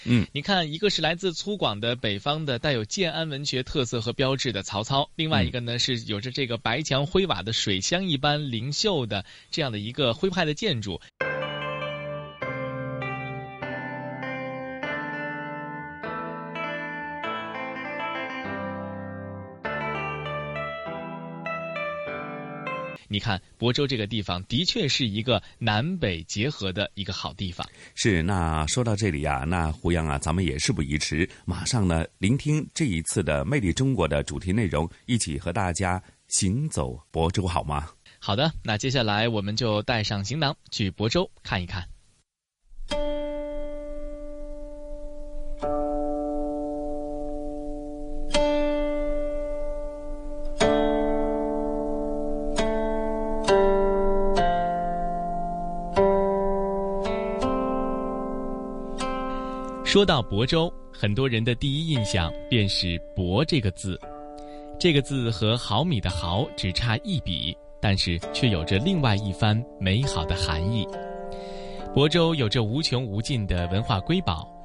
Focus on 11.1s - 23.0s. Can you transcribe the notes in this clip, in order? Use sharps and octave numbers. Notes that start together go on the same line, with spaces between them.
D2 D3 G3 C5
D5
C5
D5
D2 C3 G3 C5
G4
E2 C3 G3 D4
C4
E2 D3 A3 D4
D4
E2 E3 A3
E4
D4
A2 E3 A3 E4
C4
C4
D4
E4
C4
C4
G2 E3 G3 C4
D2 D3 A3 D4
E4
G4
D5
E5
E2 E3 G3
E5
D5
E2 D3 G3
C5